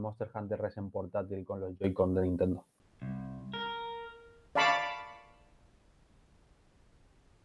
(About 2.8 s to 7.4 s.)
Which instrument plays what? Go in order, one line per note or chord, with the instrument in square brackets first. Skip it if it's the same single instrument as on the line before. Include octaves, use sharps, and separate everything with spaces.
[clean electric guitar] C2
A#4
[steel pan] D5 F5 A5 B5 C#6 D6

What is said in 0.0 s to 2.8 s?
Monster Hunter Res en portátil con los Joy-Con de Nintendo.